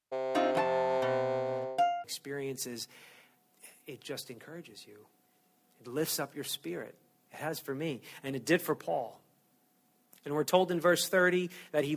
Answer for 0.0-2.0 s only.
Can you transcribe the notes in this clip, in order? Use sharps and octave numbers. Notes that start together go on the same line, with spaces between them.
C3
C4 D#4 F4
F2 F4 A5
B2
F5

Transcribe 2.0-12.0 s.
experiences, it just encourages you. It lifts up your spirit. It has for me, and it did for Paul. And we're told in verse 30 that he